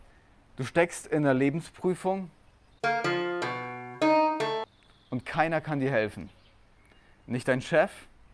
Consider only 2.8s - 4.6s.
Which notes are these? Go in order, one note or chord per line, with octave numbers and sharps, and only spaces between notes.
A#3
F3
B2
D#4
A3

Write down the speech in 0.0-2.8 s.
Du steckst in einer Lebensprüfung